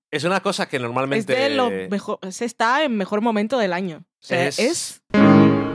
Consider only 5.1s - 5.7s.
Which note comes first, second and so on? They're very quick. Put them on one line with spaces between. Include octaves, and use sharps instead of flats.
G#3 C#4 A2 D#3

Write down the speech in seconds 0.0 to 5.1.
Es una cosa que Es normalmente de lo mejor. Se está en mejor momento del año. O sea, Es- es.